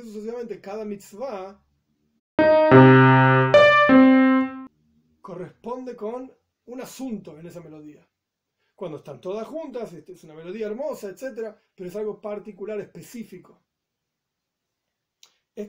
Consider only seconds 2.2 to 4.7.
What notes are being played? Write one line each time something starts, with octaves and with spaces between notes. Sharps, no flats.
D#4
C3
D5
C4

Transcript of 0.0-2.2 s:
sucesivamente, cada mitzvah